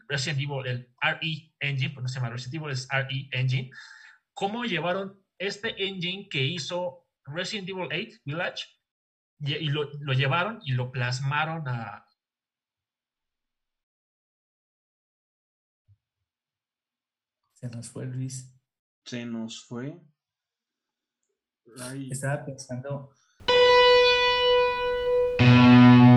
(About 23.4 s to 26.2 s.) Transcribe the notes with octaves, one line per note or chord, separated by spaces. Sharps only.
B4
B2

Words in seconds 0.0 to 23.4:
Resident Evil, el RE Engine, pues no se llama Resident Evil, es RE Engine. Cómo llevaron este engine que hizo Resident Evil 8 Village y, lo, lo llevaron y lo plasmaron a, Se nos fue Luis. Se nos fue. Estaba pensando.